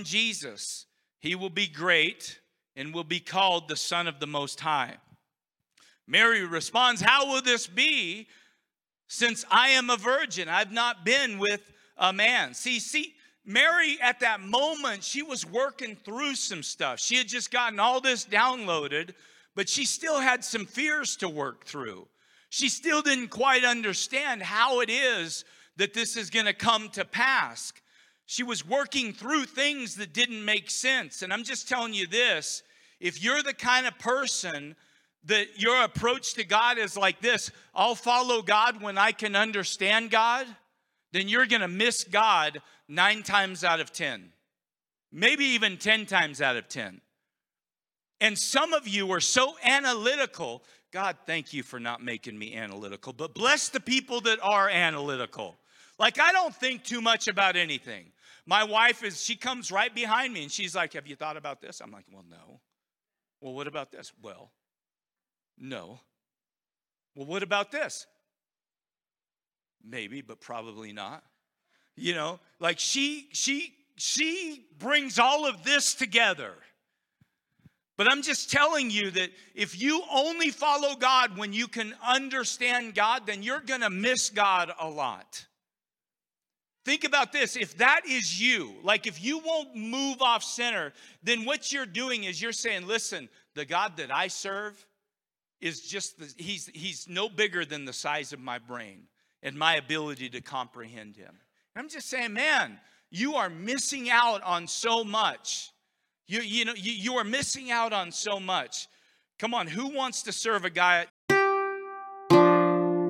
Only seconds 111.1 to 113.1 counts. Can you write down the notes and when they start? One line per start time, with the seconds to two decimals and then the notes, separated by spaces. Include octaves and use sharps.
111.30 G4
112.30 F3 D4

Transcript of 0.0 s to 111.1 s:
Jesus. He will be great and will be called the Son of the Most High. Mary responds, How will this be since I am a virgin? I've not been with a man. See, see, Mary at that moment, she was working through some stuff. She had just gotten all this downloaded, but she still had some fears to work through. She still didn't quite understand how it is that this is going to come to pass. She was working through things that didn't make sense. And I'm just telling you this if you're the kind of person that your approach to God is like this I'll follow God when I can understand God, then you're going to miss God nine times out of 10, maybe even 10 times out of 10. And some of you are so analytical. God, thank you for not making me analytical, but bless the people that are analytical. Like, I don't think too much about anything. My wife is, she comes right behind me and she's like, Have you thought about this? I'm like, Well, no. Well, what about this? Well, no. Well, what about this? Maybe, but probably not. You know, like she, she, she brings all of this together. But I'm just telling you that if you only follow God when you can understand God, then you're going to miss God a lot. Think about this. If that is you, like if you won't move off center, then what you're doing is you're saying, listen, the God that I serve is just, the, he's, he's no bigger than the size of my brain and my ability to comprehend him. And I'm just saying, man, you are missing out on so much. You, you know, you, you are missing out on so much. Come on, who wants to serve a guy,